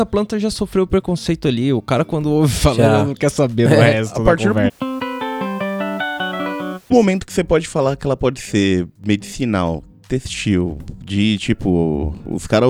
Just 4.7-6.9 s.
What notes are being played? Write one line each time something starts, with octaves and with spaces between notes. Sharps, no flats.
C4
C4 B4
C4 A4
G3 C5
G3 D5
D4 E5
D4 F#5
F#3 F#5
E5
D4
B4
F#3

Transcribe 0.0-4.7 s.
a planta já sofreu preconceito ali. O cara, quando ouve falar, não quer saber do É, resto A da partir do